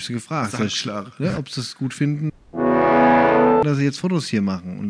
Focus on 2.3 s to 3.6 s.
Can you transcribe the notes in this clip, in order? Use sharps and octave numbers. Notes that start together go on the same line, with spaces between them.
E2 C#3 E3 G#3 B3 F#4
G#4
A4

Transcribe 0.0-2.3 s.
ich sie gefragt, ne, ob sie es gut finden,